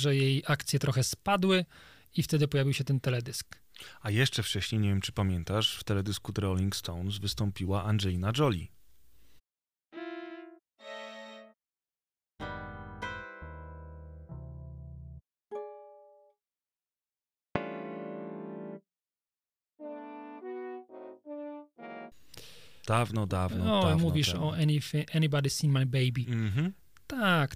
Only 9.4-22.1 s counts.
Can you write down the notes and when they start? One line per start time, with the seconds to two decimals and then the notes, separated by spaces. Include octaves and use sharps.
9.93 E4 F4
10.83 A3 C#5 D#5 E5 A#6
12.40 F1 G#2 D#3 G3 B3
13.02 E4 B4 C5
13.42 D#2
14.29 D2 C3 E3
15.51 G#4 D5
17.56 E3 G3 A3 C#4 D4 F4
19.80 A3 B3 D4
20.42 B3 F#4
20.90 A2 C4 D#4 F#4
21.26 D4
21.78 D#2 E3 F#3 G#3 A#3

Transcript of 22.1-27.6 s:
Dawno, dawno, No, dawno mówisz temu. o Anybody Seen My Baby. Mhm. Tak,